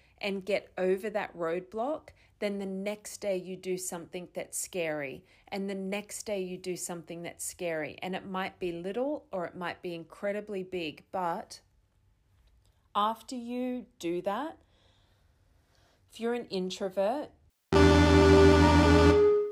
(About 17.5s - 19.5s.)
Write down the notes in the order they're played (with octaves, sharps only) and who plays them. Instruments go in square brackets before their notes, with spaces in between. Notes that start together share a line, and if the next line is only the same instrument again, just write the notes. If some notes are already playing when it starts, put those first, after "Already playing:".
[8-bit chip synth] E2 D4 [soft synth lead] G4
[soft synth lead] A#5
G#4